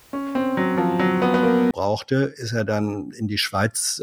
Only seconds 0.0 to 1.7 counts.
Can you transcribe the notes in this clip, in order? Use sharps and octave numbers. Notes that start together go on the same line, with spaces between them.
C#4
C4
F#3
F3
F#3
B3
B3
A#3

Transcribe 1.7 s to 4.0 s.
brauchte, ist er dann in die Schweiz